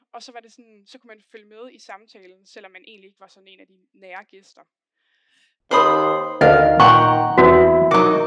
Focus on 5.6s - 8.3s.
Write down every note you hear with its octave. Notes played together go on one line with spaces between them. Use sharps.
D#2 C5 B5 D#6
D2 D#3 D4 A#4 D#5 F5
A#2 F#5 G5 A#5 C#6
E2 B3 C4 E4 F#4
F#3 D#4 F#4 A#4 D6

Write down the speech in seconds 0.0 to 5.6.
og så, var det sådan, så kunne man følge med i samtalen, selvom man egentlig ikke var sådan en af de nære gæster.